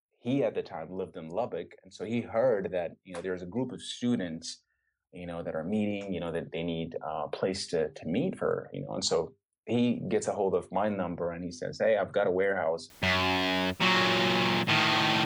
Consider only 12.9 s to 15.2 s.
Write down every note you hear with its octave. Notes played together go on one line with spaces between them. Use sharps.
F#2
A#2 F#3
A2 D#3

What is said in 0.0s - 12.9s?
He at the time lived in Lubbock, and so he heard that you know there's a group of students, you know, that are meeting, you know, that they need a place to to meet for, you know, and so he gets a hold of my number and he says, "Hey, I've got a warehouse.